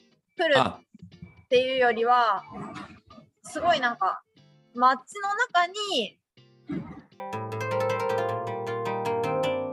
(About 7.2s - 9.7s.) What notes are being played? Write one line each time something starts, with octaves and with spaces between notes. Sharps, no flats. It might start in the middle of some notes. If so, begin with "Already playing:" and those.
Already playing: G3 C5
A2
A2
C5
G3 A#4
A4
G3 C5
A#4
A2 G4
F4
A#2
G3
A#2 F4
G3 D#4
G2 A#3
D#3 C4
G2 D4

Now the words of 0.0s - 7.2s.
るあ、っていうよりは、すごいなんか、街の中に、